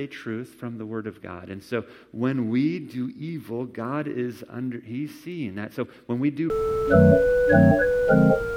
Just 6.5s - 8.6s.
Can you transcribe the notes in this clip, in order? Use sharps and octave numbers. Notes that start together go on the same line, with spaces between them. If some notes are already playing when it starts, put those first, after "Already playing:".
Already playing: A4
F#2 D#3 F#3 A3 B4
G2 D#3 F#3 A3 C4 C#5
B4
D3 F3 G#3 C4 A#4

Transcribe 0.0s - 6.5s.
a truth from the Word of God. And so when we do evil, God is under, He's seeing that. So when we do